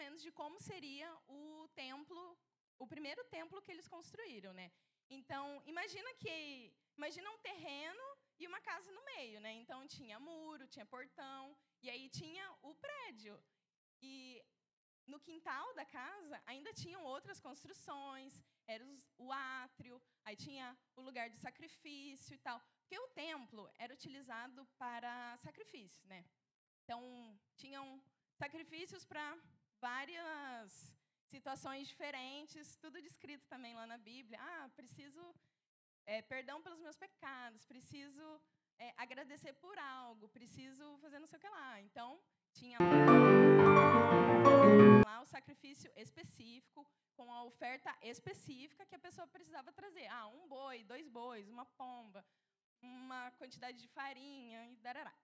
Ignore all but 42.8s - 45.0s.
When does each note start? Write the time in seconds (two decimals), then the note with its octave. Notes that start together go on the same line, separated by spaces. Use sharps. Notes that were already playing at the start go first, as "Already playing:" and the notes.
Already playing: F3
42.91 D3
43.07 B3 D6
43.24 G3
43.43 D3
43.59 G2
43.66 D6
43.76 D4 C#6
43.93 A#3
44.11 F3
44.28 A#2
44.45 C#4 C#6
44.63 G#3
44.79 B2